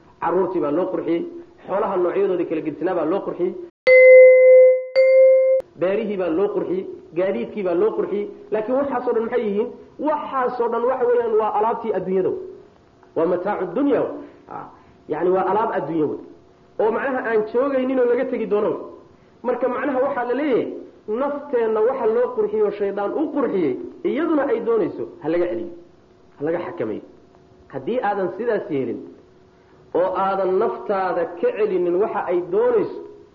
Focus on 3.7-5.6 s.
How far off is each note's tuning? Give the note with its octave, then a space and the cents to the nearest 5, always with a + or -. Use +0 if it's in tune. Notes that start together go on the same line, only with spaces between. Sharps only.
C5 -35
C5 +5